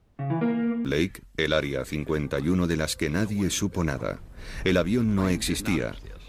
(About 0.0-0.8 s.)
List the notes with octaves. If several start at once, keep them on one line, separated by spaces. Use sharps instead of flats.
C#3
E3
A#3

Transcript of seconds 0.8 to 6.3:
Lake, el área 51 de las que nadie supo nada. El avión no existía.